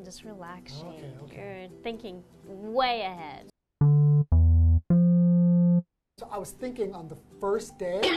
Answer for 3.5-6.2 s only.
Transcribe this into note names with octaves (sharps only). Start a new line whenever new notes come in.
D3
E2
F3